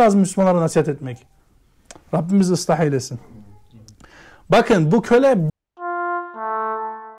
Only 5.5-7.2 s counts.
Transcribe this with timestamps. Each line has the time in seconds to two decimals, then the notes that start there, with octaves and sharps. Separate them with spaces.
5.80 F4
6.36 A3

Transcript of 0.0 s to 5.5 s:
lazım Müslümanlara nasihat etmek. Rabbimiz ıslah eylesin. Bakın bu köle